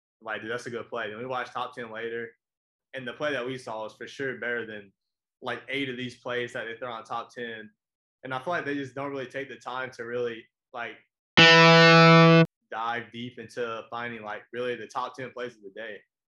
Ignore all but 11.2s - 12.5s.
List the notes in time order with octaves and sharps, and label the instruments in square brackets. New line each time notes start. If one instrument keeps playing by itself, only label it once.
[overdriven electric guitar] E3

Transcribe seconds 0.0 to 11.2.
like, dude, that's a good play. Then we watch top 10 later. And the play that we saw was for sure better than like eight of these plays that they throw on top 10. And I feel like they just don't really take the time to really like